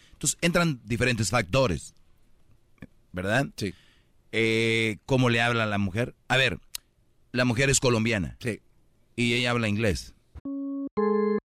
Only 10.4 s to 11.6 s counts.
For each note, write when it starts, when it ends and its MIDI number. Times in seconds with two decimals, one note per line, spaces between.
10.45 10.87 61
10.97 11.38 56
10.97 11.38 68
10.97 11.38 69
10.97 11.38 84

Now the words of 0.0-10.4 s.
Entonces entran diferentes factores, ¿verdad? Sí eh, cómo le habla a la mujer. A ver, la mujer es colombiana. Sí. ¿Y ella habla inglés?